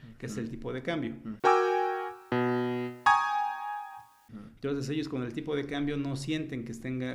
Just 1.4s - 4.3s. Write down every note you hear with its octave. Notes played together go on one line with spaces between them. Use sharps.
F#4 A#4 G5 G#5 D6 E6
B2
G5 G#5 A#5 C#6 D#6 G#6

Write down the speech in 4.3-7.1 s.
Entonces ellos con el tipo de cambio no sienten que estén